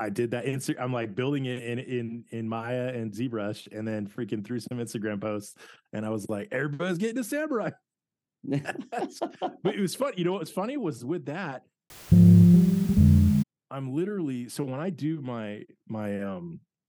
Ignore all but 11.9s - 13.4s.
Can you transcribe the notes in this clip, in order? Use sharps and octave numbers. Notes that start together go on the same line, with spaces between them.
G#2 F3
G3
G3
F2 D3 G#3